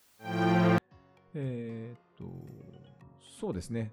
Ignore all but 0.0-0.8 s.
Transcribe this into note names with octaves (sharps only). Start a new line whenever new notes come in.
A2 F3 G5